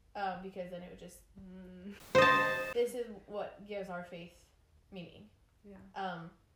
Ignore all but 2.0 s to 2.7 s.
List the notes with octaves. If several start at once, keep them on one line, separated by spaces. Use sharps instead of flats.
C5 D#5 A5